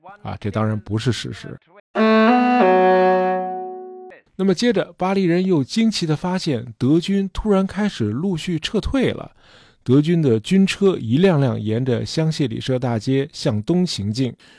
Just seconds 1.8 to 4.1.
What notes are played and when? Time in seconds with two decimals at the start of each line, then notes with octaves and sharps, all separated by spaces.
1.97 A3
2.28 B3
2.61 F#3